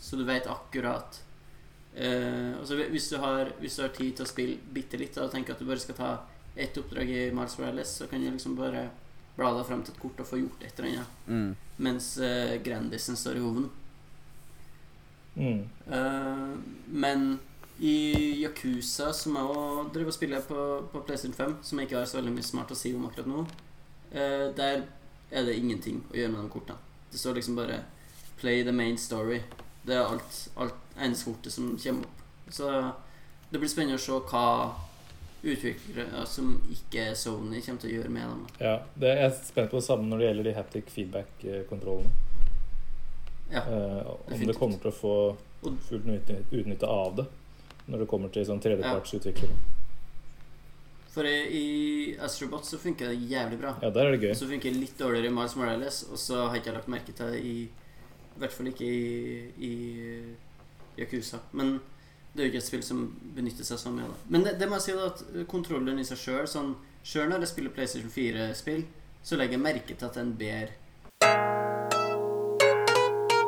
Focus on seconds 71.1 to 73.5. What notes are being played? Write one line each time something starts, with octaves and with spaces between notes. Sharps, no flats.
A#2 G#3 E5
E5
A#2 G#3 C#5
A#4
B4
A#4